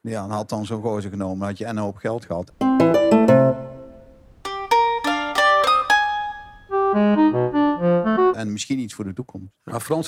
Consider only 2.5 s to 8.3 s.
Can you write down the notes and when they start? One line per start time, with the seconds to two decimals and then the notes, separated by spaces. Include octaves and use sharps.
2.61 C4
2.80 E3
2.94 D5
3.11 A3
3.28 C3
4.45 G4
4.71 A#4
5.04 D4 F5
5.35 G4 D5
5.64 C4 D#6
5.90 G#5
6.71 G4
6.94 G#3
7.16 D#4
7.33 B2
7.54 D4
7.78 F3
8.05 A3
8.18 F#4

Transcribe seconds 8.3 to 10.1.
En misschien iets voor de toekomst. Maar Frans,